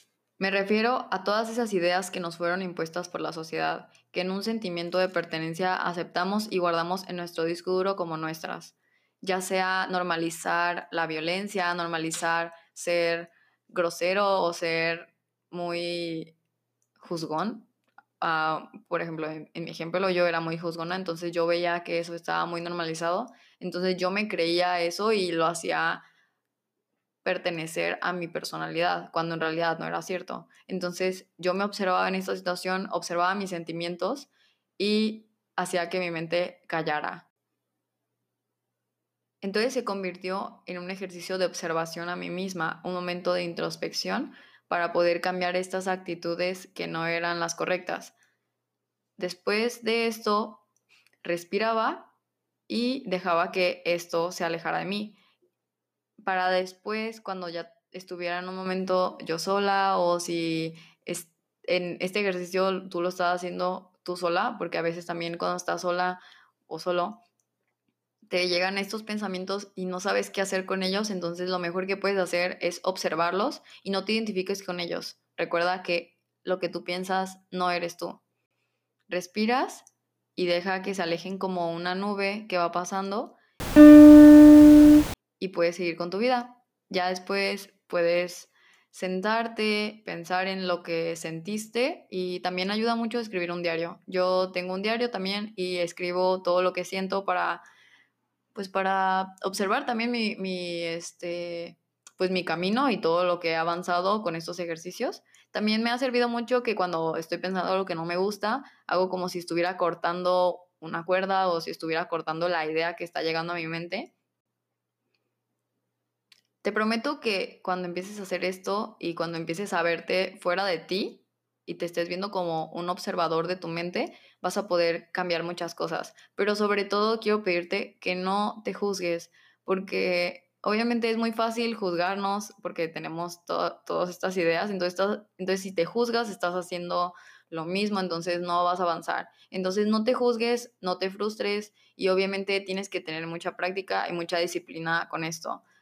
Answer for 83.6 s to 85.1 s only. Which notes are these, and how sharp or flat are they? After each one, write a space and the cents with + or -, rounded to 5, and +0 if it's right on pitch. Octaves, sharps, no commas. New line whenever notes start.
D4 +30